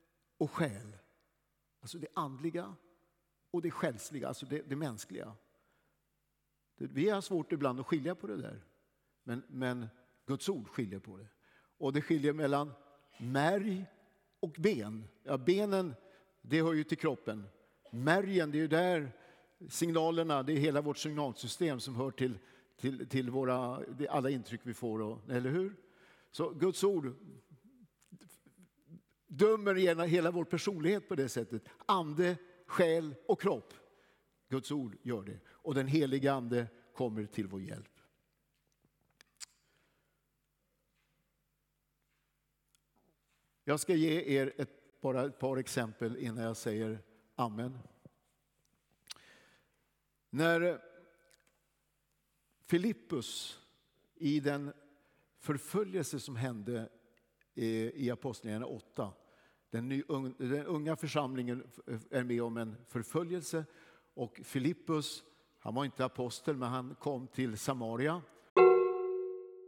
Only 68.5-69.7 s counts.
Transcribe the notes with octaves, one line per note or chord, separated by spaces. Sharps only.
F#4 G4 A#4 B4 F#5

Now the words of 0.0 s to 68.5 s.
och själ. Alltså det andliga och det själsliga, alltså det, det mänskliga. Vi har svårt ibland att skilja på det där. Men, men Guds ord skiljer på det. Och det skiljer mellan märg och ben. Ja, benen, det hör ju till kroppen. Märgen, det är ju där signalerna, det är hela vårt signalsystem som hör till, till, till våra, alla intryck vi får. Och, eller hur? Så Guds ord dömer gärna hela vår personlighet på det sättet. Ande, själ och kropp. Guds ord gör det. Och den heliga Ande kommer till vår hjälp. Jag ska ge er ett, bara ett par exempel innan jag säger amen. När Filippus i den förföljelse som hände i Apostlagärningarna 8. Den, unga församlingen är med om en förföljelse och Filippus, han var inte apostel men han kom till Samaria